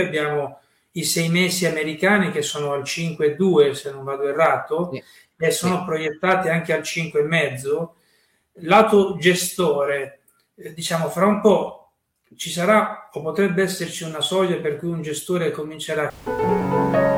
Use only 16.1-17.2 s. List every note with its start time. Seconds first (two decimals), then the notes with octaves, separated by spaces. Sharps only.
16.26 B3 A4 B4
16.39 F#3 A4
16.49 G#4 A#4
16.61 C#3
16.71 A4 B4
16.78 C#2
16.94 C#5 D#5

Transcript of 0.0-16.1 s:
abbiamo i sei mesi americani che sono al 5,2 se non vado errato, sì. e sono sì. proiettati anche al 5,5, lato gestore, eh, diciamo fra un po' ci sarà o potrebbe esserci una soglia per cui un gestore comincerà